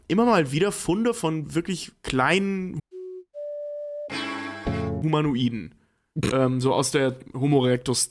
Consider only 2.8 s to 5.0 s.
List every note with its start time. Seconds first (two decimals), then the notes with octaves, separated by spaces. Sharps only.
2.92 F#4
3.34 D5
4.10 G2 A3 C#4 E4
4.67 F2 A2 C#3 A4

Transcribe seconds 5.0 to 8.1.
Humanoiden. Ähm, so aus der Homo erectus